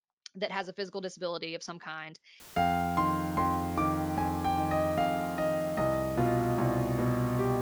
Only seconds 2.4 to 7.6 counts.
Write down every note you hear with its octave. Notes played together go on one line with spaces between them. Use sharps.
F2 F5
D#3 C6
F2 C6
D#3 D6
F2 G#5
G5
D#3
D#5
F2 F5
D#3 D#5
C2 D#5
B2 F4
C2
B2
G4